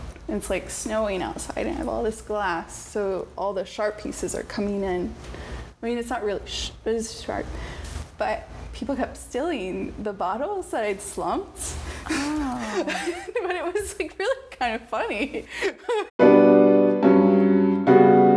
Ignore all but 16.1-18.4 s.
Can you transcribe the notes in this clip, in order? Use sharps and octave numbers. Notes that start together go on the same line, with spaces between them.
B2 G3 B3 D4 B4
G2 F#3 C#4
C#3 G3 B3 F#4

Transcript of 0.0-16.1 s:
And it's like snowing outside, and I have all this glass, so all the sharp pieces are coming in. I mean, it's not really, sh- but it's sharp. But people kept stealing the bottles that I'd slumped. Oh. but it was like really kind of funny.